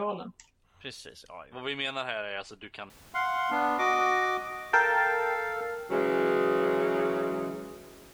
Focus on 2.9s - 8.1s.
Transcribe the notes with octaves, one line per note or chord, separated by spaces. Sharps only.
F5 F#5 C6
B3 D4
F#4 D#5 D6
A4 A#4 F5 G5 A5
C#3 E3 F#3 G#3